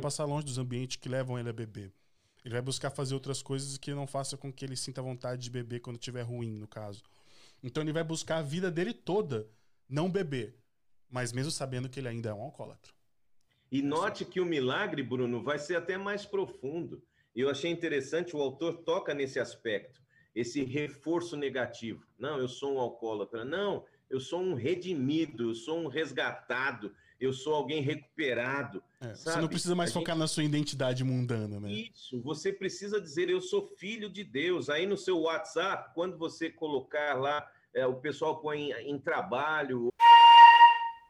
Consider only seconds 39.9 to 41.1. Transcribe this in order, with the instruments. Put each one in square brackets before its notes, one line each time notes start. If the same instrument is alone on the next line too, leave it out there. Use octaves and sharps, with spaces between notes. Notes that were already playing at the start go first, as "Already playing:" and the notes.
[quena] A#5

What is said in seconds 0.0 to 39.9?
passar longe dos ambientes que levam ele a beber. Ele vai buscar fazer outras coisas que não façam com que ele sinta vontade de beber quando estiver ruim, no caso. Então ele vai buscar a vida dele toda não beber, mas mesmo sabendo que ele ainda é um alcoólatra. E note que o milagre, Bruno, vai ser até mais profundo. Eu achei interessante, o autor toca nesse aspecto, esse reforço negativo. Não, eu sou um alcoólatra. Não, eu sou um redimido, eu sou um resgatado, eu sou alguém recuperado. É, você não precisa mais a gente- focar na sua identidade mundana, né? Isso, você precisa dizer eu sou filho de Deus. Aí no seu WhatsApp, quando você colocar lá, é, o pessoal põe em, em trabalho,